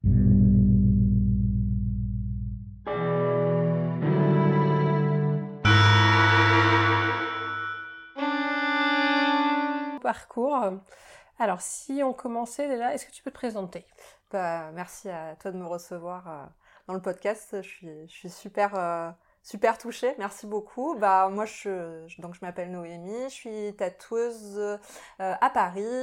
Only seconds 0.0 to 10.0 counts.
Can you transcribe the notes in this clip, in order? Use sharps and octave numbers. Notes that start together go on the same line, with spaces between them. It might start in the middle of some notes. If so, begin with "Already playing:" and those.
A#1 G2 B2
B2 E3 G#4 D5
A2 D3 D#3 F#3 G3 E4
F2 G#2 E4 A#4 E6 F#6 D7
C#4 D4